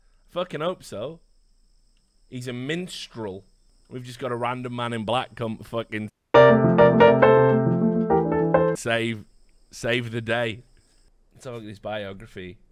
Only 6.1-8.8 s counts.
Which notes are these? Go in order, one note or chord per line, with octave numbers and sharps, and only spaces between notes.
C3 A#4 D5
A3
F3
C3 A#4 D5
A3
A#4 D5
C3
C3 A4 C5
C3
A3
F3
A3
A3
E3 G4 A#4
D4
A4
E3
E3 A4 C5